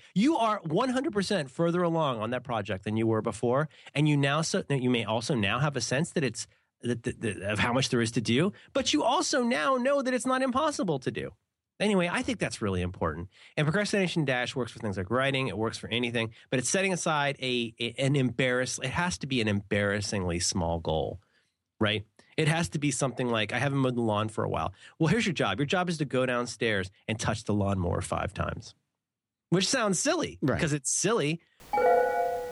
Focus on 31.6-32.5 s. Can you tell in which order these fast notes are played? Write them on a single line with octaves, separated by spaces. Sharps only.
G#5 B4 C5 F5